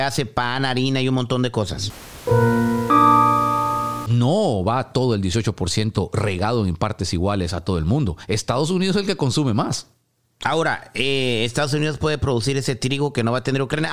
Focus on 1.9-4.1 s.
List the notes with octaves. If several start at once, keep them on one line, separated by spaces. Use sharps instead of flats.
A#2 A#4 B4
D4 D6 D#6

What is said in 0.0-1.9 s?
hace pan, harina y un montón de cosas.